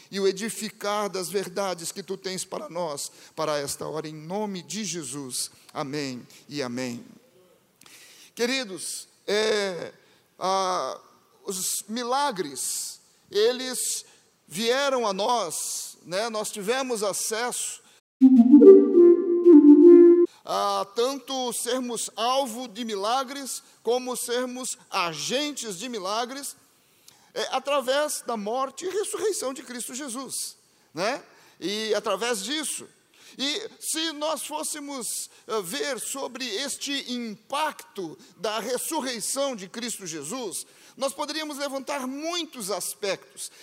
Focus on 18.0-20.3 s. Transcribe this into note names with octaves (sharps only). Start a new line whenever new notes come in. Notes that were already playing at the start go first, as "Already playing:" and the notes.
C4
A#3
D4
A#4
G4
F4
F4
D4
D4
F4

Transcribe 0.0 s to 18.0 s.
e o edificar das verdades que tu tens para nós, para esta hora, em nome de Jesus. Amém e amém. Queridos, é, ah, os milagres, eles vieram a nós, né, nós tivemos acesso